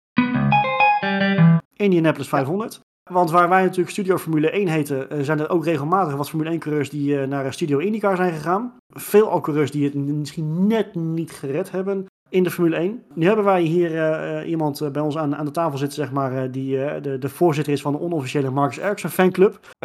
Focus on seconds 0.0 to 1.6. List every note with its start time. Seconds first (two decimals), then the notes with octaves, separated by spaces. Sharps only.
0.18 B3
0.34 C#2
0.52 G#5
0.64 C5
0.80 G#5
1.03 G3
1.21 G3
1.38 E3